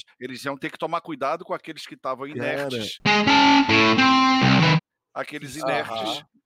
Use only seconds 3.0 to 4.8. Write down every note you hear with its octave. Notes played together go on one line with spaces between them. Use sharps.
G#3
C#4 A5
A2
C4
C2
D#3 B4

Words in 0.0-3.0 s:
Claro, eles iam ter que tomar cuidado com aqueles que estavam inertes.